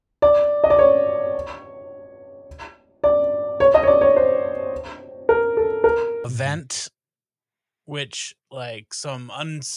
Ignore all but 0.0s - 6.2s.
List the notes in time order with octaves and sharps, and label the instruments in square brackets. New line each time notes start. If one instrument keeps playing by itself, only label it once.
[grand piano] D5
D#5
D5
C#5
D5
C#5
D#5
C#5
D5
C#5
C5
A#4
A4
A#4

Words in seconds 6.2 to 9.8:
event, which like some un